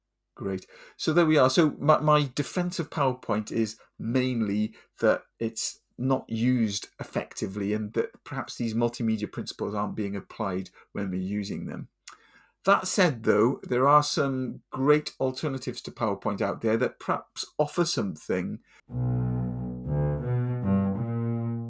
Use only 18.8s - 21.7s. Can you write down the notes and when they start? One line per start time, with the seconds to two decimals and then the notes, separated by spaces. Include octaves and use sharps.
18.92 B1
19.90 D2
20.21 B2
20.64 G2
20.96 A#2